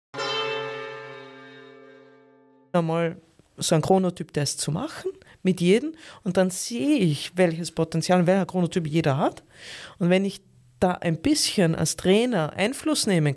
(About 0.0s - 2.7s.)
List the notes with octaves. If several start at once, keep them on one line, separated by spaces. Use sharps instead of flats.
C3 A4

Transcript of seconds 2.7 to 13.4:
einmal so einen Chronotyp-Test zu machen mit jedem und dann sehe ich, welches Potenzial, welcher Chronotyp jeder hat. Und wenn ich da ein bisschen als Trainer Einfluss nehmen